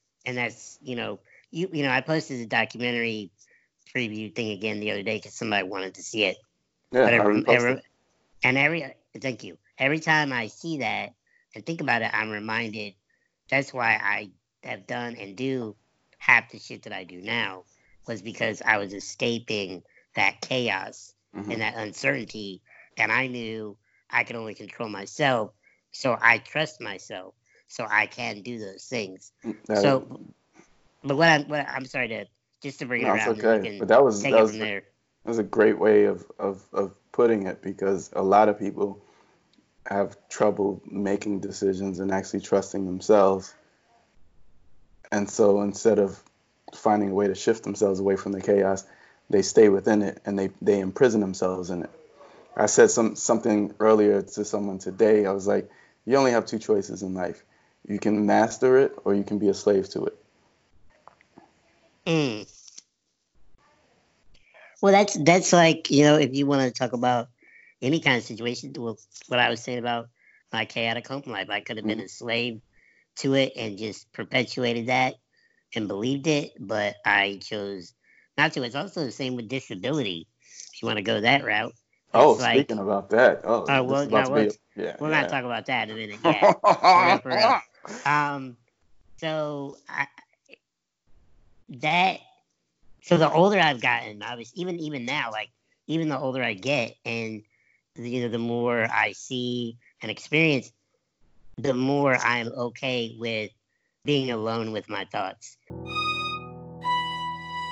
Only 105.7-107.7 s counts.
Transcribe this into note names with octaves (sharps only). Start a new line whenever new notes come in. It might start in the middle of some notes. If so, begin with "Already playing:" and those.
Already playing: E2 B2 F#3
D#6
B5
B5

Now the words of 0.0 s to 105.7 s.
and that's you know, you you know, I posted a documentary preview thing again the other day because somebody wanted to see it. Yeah, But I every, every, and every thank you. Every time I see that and think about it, I'm reminded that's why I have done and do half the shit that I do now was because I was escaping that chaos Mhm. and that uncertainty, and I knew I can only control myself, so I trust myself, so I can do those things. Mm, that- so, but what I'm what I'm sorry to just to bring it no, around, okay. But that was that was there. That was a great way of, of, of putting it because a lot of people have trouble making decisions and actually trusting themselves. And so instead of finding a way to shift themselves away from the chaos, they stay within it and they, they imprison themselves in it. I said some something earlier to someone today. I was like, you only have two choices in life. You can master it or you can be a slave to it. Mm. Well, that's that's like you know, if you want to talk about any kind of situation. Well, what I was saying about my chaotic home life, I could have been Mhm. a slave to it and just perpetuated that and believed it, but I chose not to. It's also the same with disability. If you want to go that route, Oh, like speaking about that. Oh, this well, no, we'll-. Yeah. we're yeah. gonna talk about that in a minute. Yeah. For real, for real. Um, so I, that so the older I've gotten, obviously, even even now, like even the older I get, and you know, the more I see and experience, the more I'm okay with being alone with my thoughts.